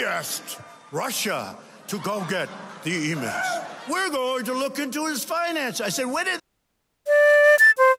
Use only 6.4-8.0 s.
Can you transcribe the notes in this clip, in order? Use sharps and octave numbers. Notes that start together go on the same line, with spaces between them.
D5
A6
C5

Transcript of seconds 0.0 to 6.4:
asked Russia to go get the emails. We're going to look into his finance. I said, where did